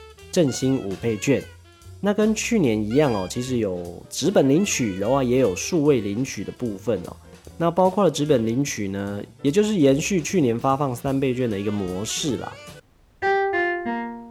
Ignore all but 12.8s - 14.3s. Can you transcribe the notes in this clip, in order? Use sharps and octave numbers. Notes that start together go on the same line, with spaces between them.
G4
F4
A#3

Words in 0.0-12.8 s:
振兴五倍券，那跟去年一样哦，其实有纸本领取，然后也有数位领取的部分哦。那包括了纸本领取呢，也就是延续去年发放三倍券的一个模式啦，